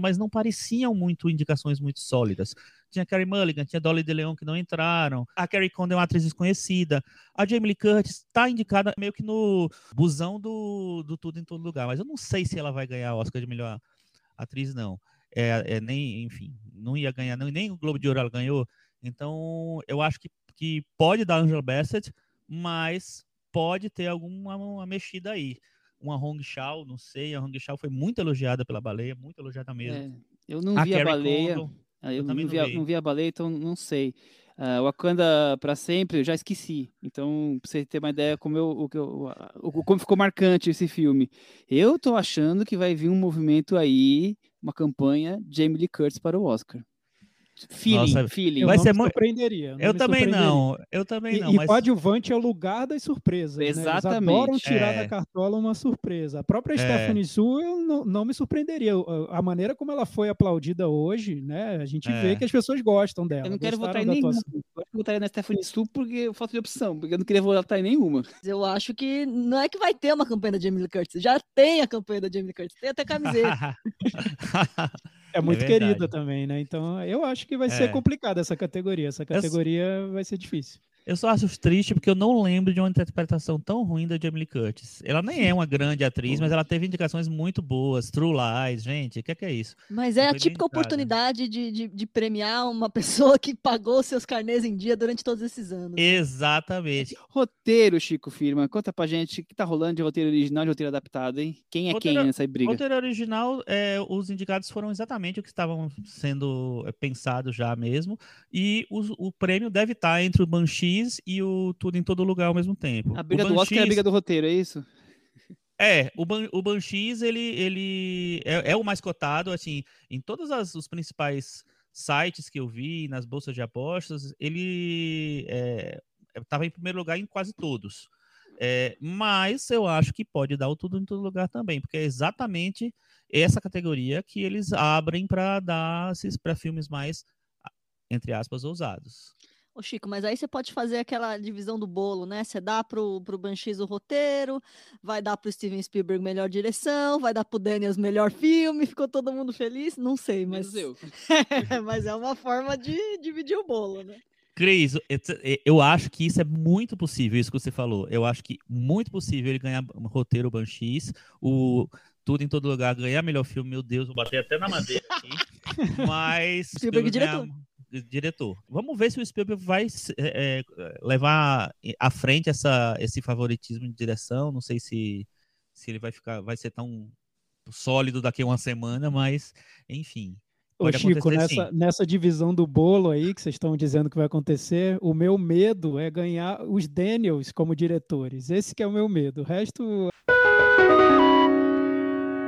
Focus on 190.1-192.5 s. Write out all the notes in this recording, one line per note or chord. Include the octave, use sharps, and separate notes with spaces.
B4 F#6
G#4
B4
F#4
D#4 D#6
F#4
C#4
B5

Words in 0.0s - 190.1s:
mas não pareciam muito indicações muito sólidas. Tinha Carrie Mulligan, tinha Dolly DeLeon que não entraram. A Carrie Condon é uma atriz desconhecida. A Jamie Lee Curtis está indicada meio que no busão do, do Tudo em Todo Lugar, mas eu não sei se ela vai ganhar o Oscar de melhor atriz, não. É, é nem, enfim, não ia ganhar, não, nem o Globo de Ouro ela ganhou. Então, eu acho que, que pode dar Angela Bassett, mas pode ter alguma mexida aí uma Hong Shao, não sei, a Hong Shao foi muito elogiada pela baleia, muito elogiada mesmo. É, eu não a vi a baleia, Condon, eu, eu não, vi, não, vi, a baleia, então não sei. Uh, Wakanda para sempre, eu já esqueci. Então, pra você ter uma ideia como, eu, o, o, como ficou marcante esse filme. Eu tô achando que vai vir um movimento aí, uma campanha Jamie Lee Curtis para o Oscar. Feeling, Nossa, feeling. Vai não ser me surpreenderia. eu também não. Eu também não. E, mas... e coadjuvante é o lugar das surpresas. Exatamente. Né? Eles adoram tirar é. da cartola uma surpresa. A própria é. Stephanie Su, eu não, não, me surpreenderia. A maneira como ela foi aplaudida hoje, né? A gente é. vê que as pessoas gostam dela. Eu não quero votar em nenhuma. Eu votaria na Stephanie Su porque falta de opção, porque eu não queria votar em nenhuma. Eu acho que não é que vai ter uma campanha da Jamie Lee Curtis. Já tem a campanha da Jamie Lee Curtis. Tem até camiseta. É muito é querida também, né? Então eu acho que vai ser é. complicada essa categoria. Essa categoria eu... vai ser difícil. Eu só acho triste porque eu não lembro de uma interpretação tão ruim da Jamie Lee Curtis. Ela nem é uma grande atriz, mas ela teve indicações muito boas. True Lies, gente, o que, é que, é isso? Mas é a típica oportunidade de, de, de, premiar uma pessoa que pagou seus carnês em dia durante todos esses anos. Exatamente. Roteiro, Chico Firma, conta pra gente o que tá rolando de roteiro original e de roteiro adaptado, hein? Quem é roteiro, quem nessa briga? Roteiro original, é, os indicados foram exatamente o que estavam sendo é, pensados já mesmo. E o, o prêmio deve estar entre o Banshee e o Tudo em Todo Lugar ao mesmo tempo. A briga do Oscar é a briga do roteiro, é isso? É, o, Ban o Banshees, ele, ele é, é, o mais cotado, assim, em todos as, os principais sites que eu vi, nas bolsas de apostas, ele estava é, em primeiro lugar em quase todos. É, mas eu acho que pode dar o tudo em todo lugar também, porque é exatamente essa categoria que eles abrem para dar para filmes mais, entre aspas, ousados. Ô Chico, mas aí você pode fazer aquela divisão do bolo, né? Você dá pro, pro Banshees o roteiro, vai dar pro Steven Spielberg melhor direção, vai dar pro Daniels melhor filme, ficou todo mundo feliz? Não sei, mas. eu. mas é uma forma de dividir o bolo, né? Cris, eu acho que isso é muito possível, isso que você falou. Eu acho que muito possível ele ganhar roteiro Banshees, o Tudo em Todo Lugar ganhar melhor filme, meu Deus, vou bater até na madeira aqui. Mas. Spielberg diretor diretor. Vamos ver se o Spielberg vai é, é, levar à frente essa, esse favoritismo de direção. Não sei se, se ele vai ficar, vai ser tão sólido daqui a uma semana, mas enfim. Ô Chico, nessa, nessa divisão do bolo aí que vocês estão dizendo que vai acontecer, o meu medo é ganhar os Daniels como diretores. Esse que é o meu medo. O resto,